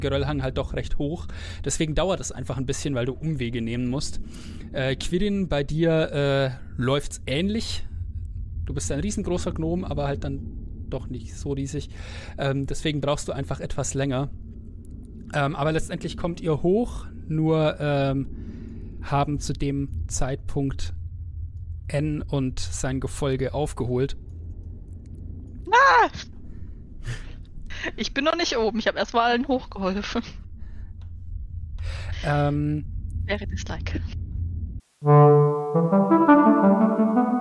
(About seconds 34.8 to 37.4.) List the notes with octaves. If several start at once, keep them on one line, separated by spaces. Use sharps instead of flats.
D3
E3
G3
E4
D4
A3
G3
A3
A3
B3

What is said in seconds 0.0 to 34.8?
Geröllhang halt doch recht hoch. Deswegen dauert es einfach ein bisschen, weil du Umwege nehmen musst. Äh, Quirin, bei dir äh, läuft's ähnlich. Du bist ein riesengroßer Gnom, aber halt dann doch nicht so riesig. Ähm, deswegen brauchst du einfach etwas länger. Ähm, aber letztendlich kommt ihr hoch, nur ähm, haben zu dem Zeitpunkt N und sein Gefolge aufgeholt. Ich bin noch nicht oben. Ich habe erstmal allen hochgeholfen. Ähm, Wäre das like.